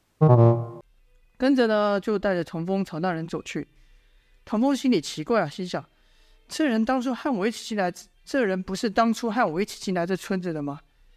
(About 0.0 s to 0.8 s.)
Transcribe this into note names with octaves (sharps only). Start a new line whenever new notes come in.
D#3
B2
A#2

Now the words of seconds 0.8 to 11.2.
跟着呢，就带着童风朝那人走去。童风心里奇怪啊，心想：这人当初和我一起进来，这人不是当初和我一起进来这村子的吗？